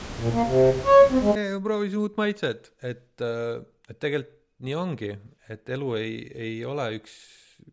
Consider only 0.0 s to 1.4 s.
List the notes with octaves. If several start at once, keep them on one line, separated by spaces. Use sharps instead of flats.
A#2
A#3
C3
C#5
C4
G#3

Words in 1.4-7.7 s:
proovi uut maitset, et, äh, et tegelikult nii ongi, et elu ei, ei ole üks